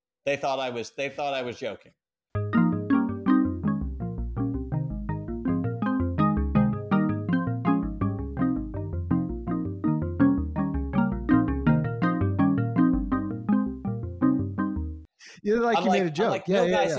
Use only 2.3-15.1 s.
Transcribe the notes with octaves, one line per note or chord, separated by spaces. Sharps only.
G#2
F3 A#3 D#4
G#2
G3 A#3 C#4
G2
G3 C4 D#4
F2
D#3 G#3 C#4
C2
A#2 F3
A#1
A#2 G3 C#4
C2
C3 D#3
G#1
G#2 D#3
A#1
G#2 F3 C4
A#2
G#3 C4
F2
D#3 G#3 D#4
C#2
C3 D#3 G#3
G#2
D#3 G3 A#3 D#4
G#2
F3 C4
A#2
F3 G#3 C#4
G#1
G#2 G3 C#4
C#2
C3 F3 C4 D#4
G#1
G2 D#3
F2
C3 F3 C4 D#4
A#1
A#2 F3 C4 D#4
G2
D#3 A#3 D#4
F2
C3 G3 A#3 C#4
D#2
D#3 G3 C#4
C#2
C#3 G3 A#3
A#1
A#2 F3 C4 D#4
C#2
C3 D#3 A#3
A#2
F3 C4 D#4
G2
D#3 G3 C#4
A#2
F3 C4 D#4
G1
G2 G3 C4 D#4
A#2
G#3 C4
C2
A#2 G3
F2
C#3 G3 C4 D#4
G2
G3 C4 D#4
D#2